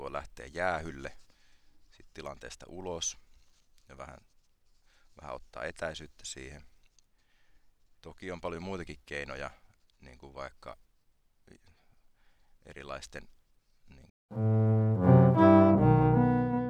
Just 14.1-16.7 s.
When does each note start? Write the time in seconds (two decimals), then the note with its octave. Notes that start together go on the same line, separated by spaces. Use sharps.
14.33 A2
15.00 F#2 C3
15.38 G2 E4
15.78 B1 D#3
16.14 B3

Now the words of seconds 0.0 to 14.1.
voi lähteä jäähylle, sitten tilanteesta ulos ja vähän, vähän ottaa etäisyyttä siihen. Toki on paljon muitakin keinoja, niin kuin vaikka erilaisten niin